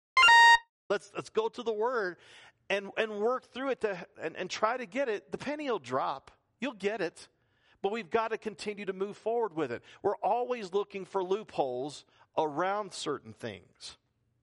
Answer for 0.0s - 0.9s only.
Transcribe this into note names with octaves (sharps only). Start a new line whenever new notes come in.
C6
F6
A#5